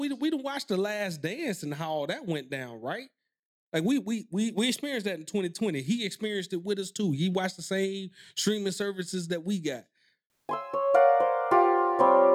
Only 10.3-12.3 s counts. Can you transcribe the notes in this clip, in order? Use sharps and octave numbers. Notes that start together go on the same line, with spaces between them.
G#5 C6 E6
C#5
A#4 D5 F5 F#5
C5
F4 G4 F#5
G3 C4 C#5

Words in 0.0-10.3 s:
We we don't watch the last dance and how all that went down, right? Like we we we we experienced that in 2020. He experienced it with us too. He watched the same streaming services that we got.